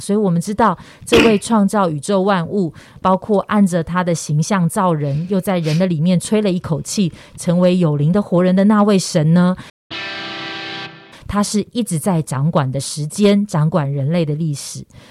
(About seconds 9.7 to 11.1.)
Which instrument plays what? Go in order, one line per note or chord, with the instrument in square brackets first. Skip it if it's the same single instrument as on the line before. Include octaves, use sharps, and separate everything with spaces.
[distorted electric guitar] E3 G3